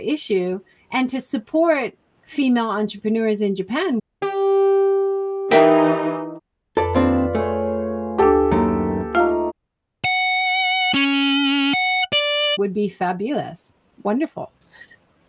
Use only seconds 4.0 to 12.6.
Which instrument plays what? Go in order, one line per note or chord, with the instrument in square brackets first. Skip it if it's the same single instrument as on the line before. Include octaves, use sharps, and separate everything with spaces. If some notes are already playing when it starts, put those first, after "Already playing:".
[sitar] G4
[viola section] E3 D#4 [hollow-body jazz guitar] A#4 E5 G5
[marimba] F2 [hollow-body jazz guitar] A4 D5 [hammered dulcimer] B4
[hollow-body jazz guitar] D#2 C4 D4 [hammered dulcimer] F4 D5 [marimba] A4
[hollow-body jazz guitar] A3 [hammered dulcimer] G#4 C5 C#5
[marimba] D2 D4 [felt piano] G4 A4
[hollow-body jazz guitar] F#2 D#3 A3 [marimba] A#3
[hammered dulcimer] A3 D#4 [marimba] F4 [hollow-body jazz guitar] F5
[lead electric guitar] F#5
C#4
F#5
D5